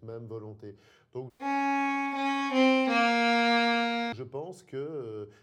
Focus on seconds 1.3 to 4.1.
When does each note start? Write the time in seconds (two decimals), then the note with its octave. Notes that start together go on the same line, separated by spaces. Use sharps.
1.42 C#4
2.15 C#4
2.53 C4
2.90 A#3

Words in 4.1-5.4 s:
je pense que euh,